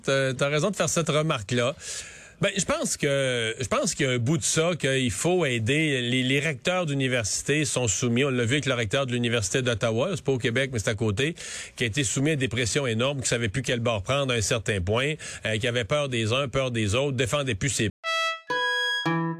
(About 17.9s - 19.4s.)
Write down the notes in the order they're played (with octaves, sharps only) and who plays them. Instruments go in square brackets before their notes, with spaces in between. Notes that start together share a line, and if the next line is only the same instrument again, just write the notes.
[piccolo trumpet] E5
[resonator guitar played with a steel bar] B4 [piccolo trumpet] G#6
[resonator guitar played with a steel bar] E3